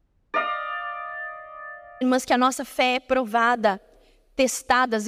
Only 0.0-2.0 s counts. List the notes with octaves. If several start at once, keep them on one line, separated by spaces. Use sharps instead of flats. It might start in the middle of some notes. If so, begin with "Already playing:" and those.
D5 D#5 F5 D#6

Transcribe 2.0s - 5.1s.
irmãs, que a nossa fé é provada, testadas